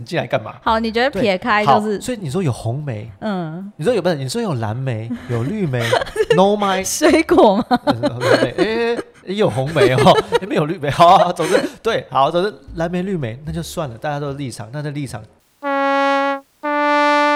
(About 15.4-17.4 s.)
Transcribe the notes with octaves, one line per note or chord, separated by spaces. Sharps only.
C#4
D4